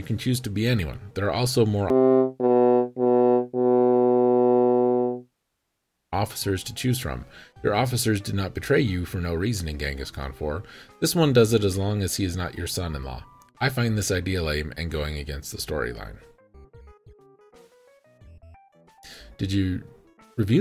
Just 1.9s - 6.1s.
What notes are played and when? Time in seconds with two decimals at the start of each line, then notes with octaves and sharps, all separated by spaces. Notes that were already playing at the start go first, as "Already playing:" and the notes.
Already playing: C3
2.40 B2
2.98 B2
3.55 B2